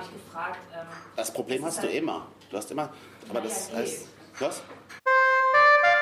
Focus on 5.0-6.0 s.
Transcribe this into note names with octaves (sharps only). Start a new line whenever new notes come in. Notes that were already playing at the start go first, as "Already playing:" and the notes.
C5
D5
F5